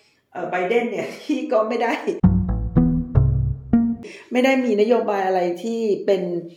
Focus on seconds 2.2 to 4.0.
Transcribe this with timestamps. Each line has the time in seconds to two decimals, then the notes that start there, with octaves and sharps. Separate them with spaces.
2.24 B1 G2 F3 F#3
2.48 A1
2.76 D1 E3 B3
3.15 C2 G#2 C3
3.73 A#3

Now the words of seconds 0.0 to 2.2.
ไบเดนเนี่ยที่ก็ไม่ได้